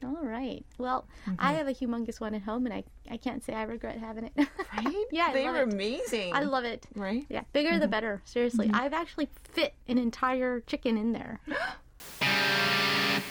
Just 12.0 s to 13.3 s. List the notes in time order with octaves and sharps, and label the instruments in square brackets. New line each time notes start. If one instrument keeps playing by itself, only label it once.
[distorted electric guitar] C#3 G3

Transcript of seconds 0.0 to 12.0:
All right. Well, Mm-hmm. I have a humongous one at home, and I I can't say I regret having it. Right? Yeah, I they were it. amazing. I love it. Right? Yeah, bigger the Mm-hmm. better. Seriously, I've actually fit an entire chicken in there.